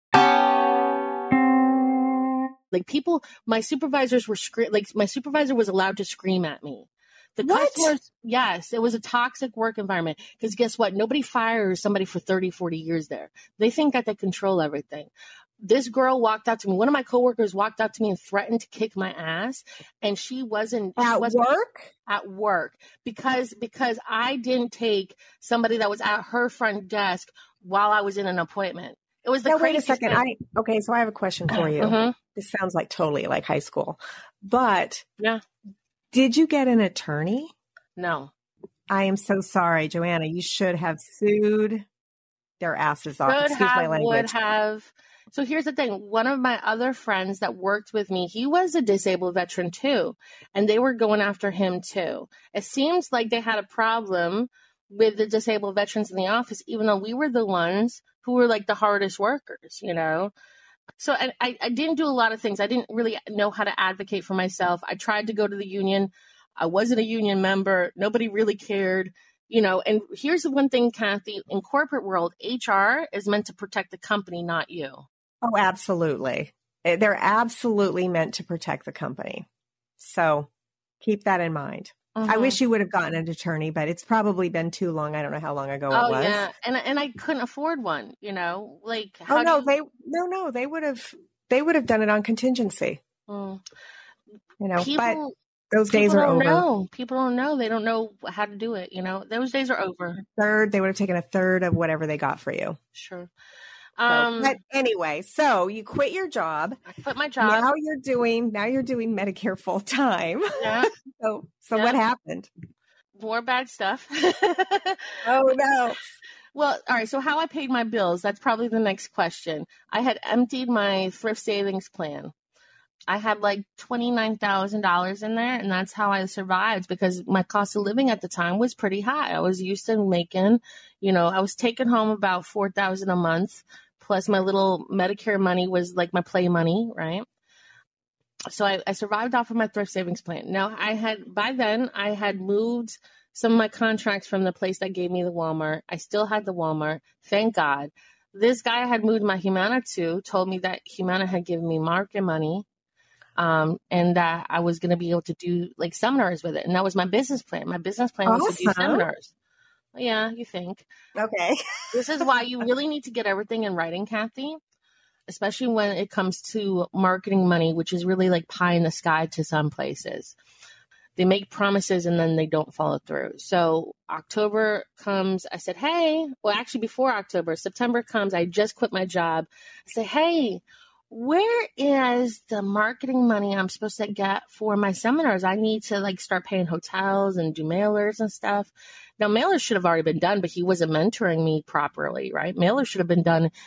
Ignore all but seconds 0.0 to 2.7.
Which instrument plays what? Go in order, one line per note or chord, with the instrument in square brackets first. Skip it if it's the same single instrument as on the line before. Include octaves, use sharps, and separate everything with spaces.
[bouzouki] B3 C#4 G4 [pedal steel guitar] A5 G6
[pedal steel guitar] C4